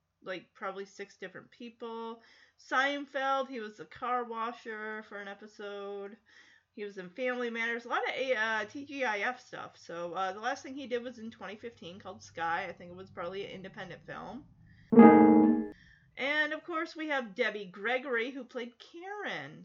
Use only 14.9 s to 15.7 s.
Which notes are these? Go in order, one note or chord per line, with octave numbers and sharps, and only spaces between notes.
A3 A#3 D#4 G#4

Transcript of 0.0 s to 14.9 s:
like probably six different people. Seinfeld, he was a car washer for an episode. He was in Family Matters, a lot of uh, TGIF stuff. So uh, the last thing he did was in 2015 called Sky. I think it was probably an independent film.